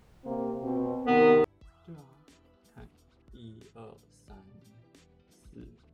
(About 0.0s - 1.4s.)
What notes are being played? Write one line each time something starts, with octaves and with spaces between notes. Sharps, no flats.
C3 A#3 C4
B2 C4
C3 D#3 B3 A#4